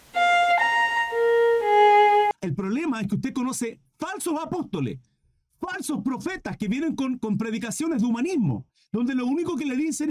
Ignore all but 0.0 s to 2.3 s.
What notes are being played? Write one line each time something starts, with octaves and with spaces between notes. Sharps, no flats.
F5
A#5
A#4
G#4